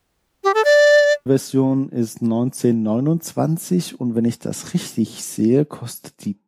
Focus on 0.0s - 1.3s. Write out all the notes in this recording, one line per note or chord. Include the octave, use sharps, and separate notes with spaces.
G4
A4
D5